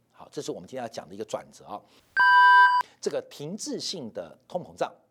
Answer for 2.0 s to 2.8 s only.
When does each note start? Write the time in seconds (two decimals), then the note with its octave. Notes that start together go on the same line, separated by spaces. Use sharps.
2.17 B5 G6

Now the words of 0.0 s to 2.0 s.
好，这是我们今天要讲的一个转折啊。